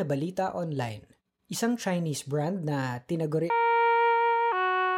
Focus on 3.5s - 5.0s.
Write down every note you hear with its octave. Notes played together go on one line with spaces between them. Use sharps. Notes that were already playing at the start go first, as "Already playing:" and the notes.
Already playing: A#4
F#4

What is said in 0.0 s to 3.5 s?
na balita online, isang Chinese brand na tinaguri